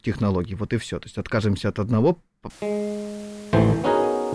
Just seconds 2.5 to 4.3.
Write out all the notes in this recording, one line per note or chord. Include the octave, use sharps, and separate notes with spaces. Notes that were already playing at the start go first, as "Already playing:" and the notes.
G#3
A1 D#2 E3 A3 C5
B3 C#4 D#4 F#4 G#4 A#4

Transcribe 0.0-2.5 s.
технологий. Вот и все. То есть откажемся от одного,